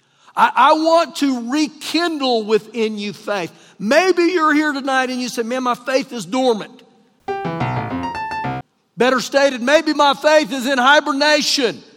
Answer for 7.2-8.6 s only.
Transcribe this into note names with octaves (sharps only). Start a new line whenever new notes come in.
G4
E3
B1
A1
F2
A#5
A5
A5
C2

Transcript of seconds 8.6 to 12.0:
Better stated, maybe my faith is in hibernation.